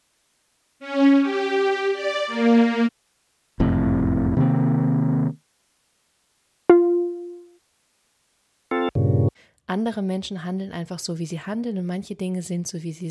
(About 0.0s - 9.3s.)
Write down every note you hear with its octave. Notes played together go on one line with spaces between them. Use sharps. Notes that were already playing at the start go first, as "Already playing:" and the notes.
C#4
G4
D5
A#3
F#1 F2 A2 C3
C3 D#3 A#3 C4
F4
C4 F4 A4
G2 A#2 C#3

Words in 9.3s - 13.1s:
Andere Menschen handeln einfach so, wie sie handeln und manche Dinge sind so, wie sie